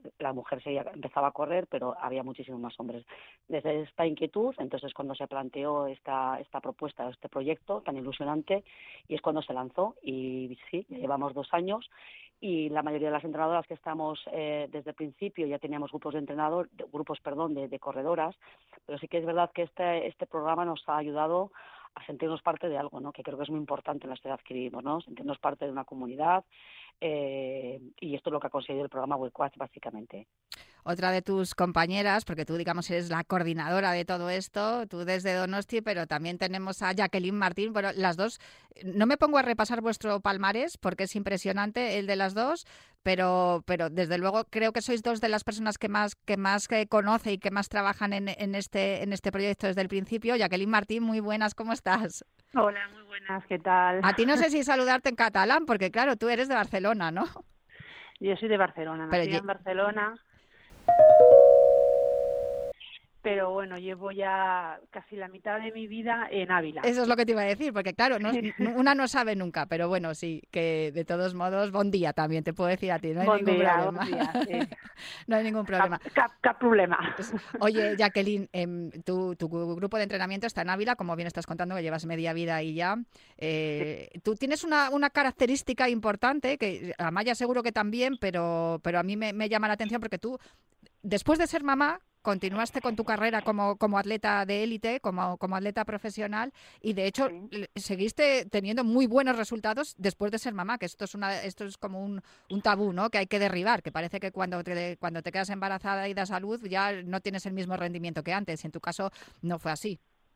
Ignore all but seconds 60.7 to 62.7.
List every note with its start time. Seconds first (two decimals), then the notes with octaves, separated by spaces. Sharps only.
60.88 F5
60.99 D#5
61.09 F5
61.20 B4
61.31 C#5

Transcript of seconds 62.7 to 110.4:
pero bueno, llevo ya casi la mitad de mi vida en Ávila. Eso es lo que te iba a decir, porque claro, una no sabe nunca, pero bueno, sí, que de todos modos, buen día también, te puedo decir a ti, no hay ningún problema. no hay ningún problema. ¿Qué problema. Oye, Jacqueline, em, tu, grupo de entrenamiento está en Ávila, como bien estás contando, que llevas media vida ahí ya. Eh, tú tienes una, una, característica importante, que a Maya seguro que también, pero, pero a mí me, me llama la atención porque tú, después de ser mamá, continuaste con tu carrera como, como atleta de élite, como, como atleta profesional y de hecho seguiste teniendo muy buenos resultados después de ser mamá, que esto es una esto es como un, un tabú, ¿no? Que hay que derribar, que parece que cuando te, cuando te quedas embarazada y das a luz ya no tienes el mismo rendimiento que antes. En tu caso no fue así.